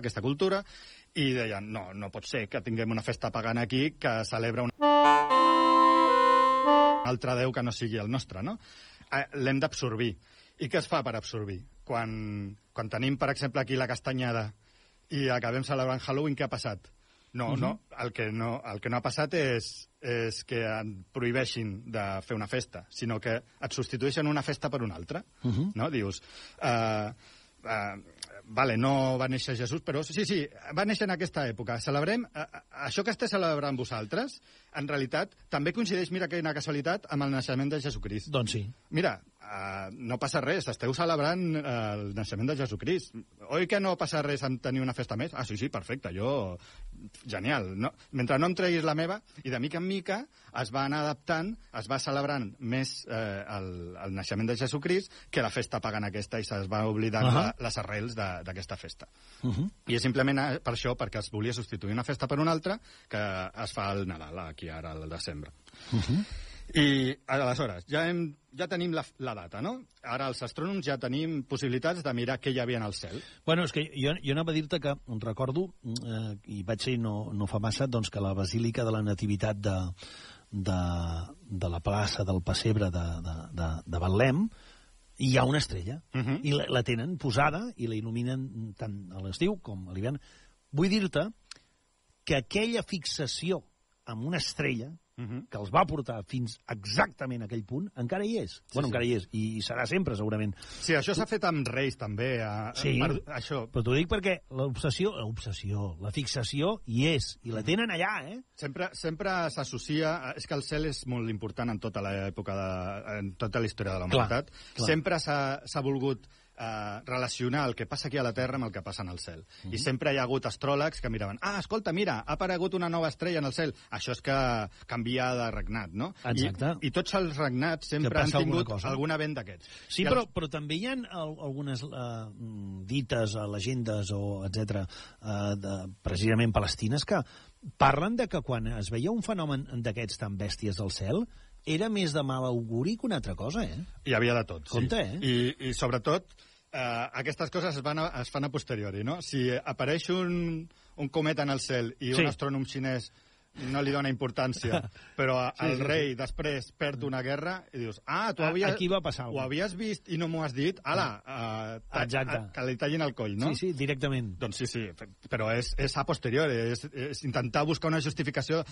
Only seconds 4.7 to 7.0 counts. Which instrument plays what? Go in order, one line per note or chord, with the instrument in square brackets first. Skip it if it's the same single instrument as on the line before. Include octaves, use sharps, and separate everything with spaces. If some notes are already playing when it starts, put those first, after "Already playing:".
[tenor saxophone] D4
[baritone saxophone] D3
[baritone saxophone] C4 [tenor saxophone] E4
[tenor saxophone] B4
D4